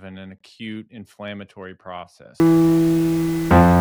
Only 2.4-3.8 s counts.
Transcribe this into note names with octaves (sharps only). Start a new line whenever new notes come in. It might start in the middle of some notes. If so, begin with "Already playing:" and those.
Already playing: E3
F2 F3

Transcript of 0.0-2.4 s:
an, an acute inflammatory process.